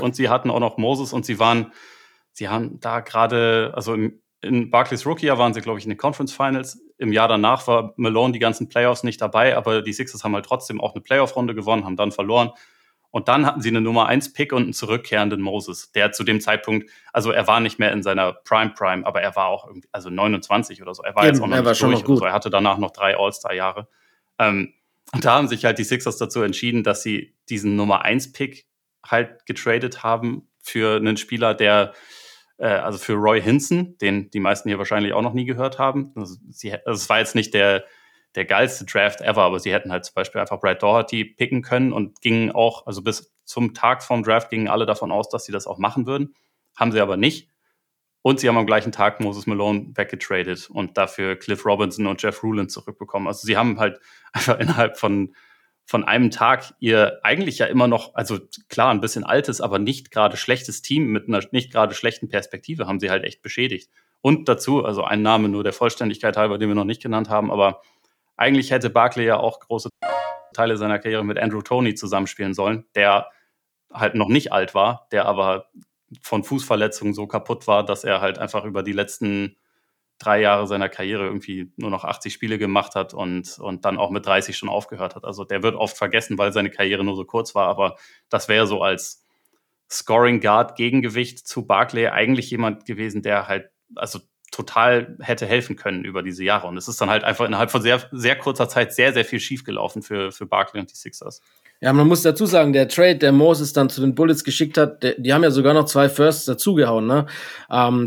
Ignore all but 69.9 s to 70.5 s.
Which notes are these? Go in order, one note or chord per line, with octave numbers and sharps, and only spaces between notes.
C#5 D#5 F5 A#5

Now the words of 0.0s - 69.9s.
ja. und sie hatten auch noch Moses und sie waren, sie haben da gerade, also im, in Barclays Rookie-Jahr waren sie, glaube ich, in den Conference Finals. Im Jahr danach war Malone die ganzen Playoffs nicht dabei, aber die Sixers haben halt trotzdem auch eine Playoff-Runde gewonnen, haben dann verloren. Und dann hatten sie eine Nummer 1 Pick und einen zurückkehrenden Moses, der zu dem Zeitpunkt, also er war nicht mehr in seiner Prime Prime, aber er war auch irgendwie, also 29 oder so. Er war Eben, jetzt auch noch nicht durch noch gut. So. Er hatte danach noch drei All-Star-Jahre. Ähm, und da haben sich halt die Sixers dazu entschieden, dass sie diesen Nummer 1 Pick halt getradet haben für einen Spieler, der äh, also für Roy Hinson, den die meisten hier wahrscheinlich auch noch nie gehört haben. Also, sie, also es war jetzt nicht der der geilste Draft ever, aber sie hätten halt zum Beispiel einfach Brad Doherty picken können und gingen auch, also bis zum Tag vom Draft gingen alle davon aus, dass sie das auch machen würden. Haben sie aber nicht. Und sie haben am gleichen Tag Moses Malone weggetradet und dafür Cliff Robinson und Jeff Rulin zurückbekommen. Also sie haben halt einfach innerhalb von, von einem Tag ihr eigentlich ja immer noch, also klar, ein bisschen altes, aber nicht gerade schlechtes Team mit einer nicht gerade schlechten Perspektive haben sie halt echt beschädigt. Und dazu, also ein Name nur der Vollständigkeit halber, den wir noch nicht genannt haben, aber eigentlich hätte Barkley ja auch große